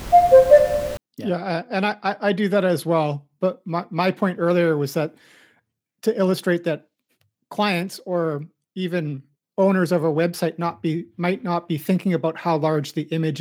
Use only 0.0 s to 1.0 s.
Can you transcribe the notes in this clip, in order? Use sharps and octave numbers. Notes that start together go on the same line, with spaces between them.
F5
C5
D5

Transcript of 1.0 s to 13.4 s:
Yeah. yeah and I, I do that as well. But my, my point earlier was that to illustrate that clients or even owners of a website not be might not be thinking about how large the image